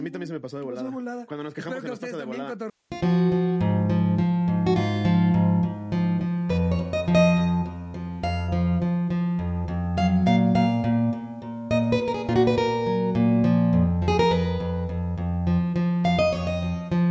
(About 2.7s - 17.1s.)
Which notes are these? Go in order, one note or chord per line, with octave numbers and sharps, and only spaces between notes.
F4
F3 F#4
F3
G#2
F3
F3
G#2
F#4
G#2 F4
F3
G#2
G#2
F3
F3
F2 B4
C#5
F2
D#5
F3
D#5
F2
F2
F3
F2 F5
F3
F3
F3
F2
F2
F#3 F5
A#2 F5
A#2 F5
A#2
A#2
A#2
A#2 D#5
B4
A#2
A#4
G#4
A#2 F4
F#4
B4
A#2 A#4
F#3
A#2
F3
F2
F3
G#4
A#4
F2 B4
F2
F2
F2
F3
F3
F2 F5
D#5
F2 C#5
D#5
F3
F3